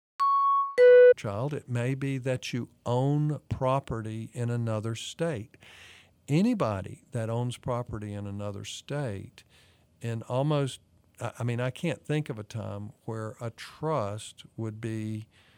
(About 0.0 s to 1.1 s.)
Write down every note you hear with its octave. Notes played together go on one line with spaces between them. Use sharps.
C#6
B4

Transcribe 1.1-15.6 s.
child. It may be that you own property in another state. Anybody that owns property in another state, in almost, I mean, I can't think of a time where a trust would be